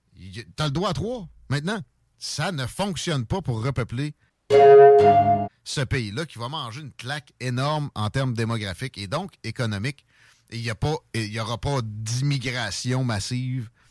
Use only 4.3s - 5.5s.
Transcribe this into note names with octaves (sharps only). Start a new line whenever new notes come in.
G#4 C#5 F5
D2 G#2 F5